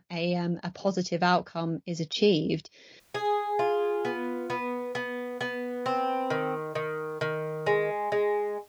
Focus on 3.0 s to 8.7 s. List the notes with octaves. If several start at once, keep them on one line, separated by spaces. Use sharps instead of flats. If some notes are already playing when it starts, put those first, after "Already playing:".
G#4
F4
B3
B3
B3
B3
C4
D#3
D#3
D#3
G#3
G#3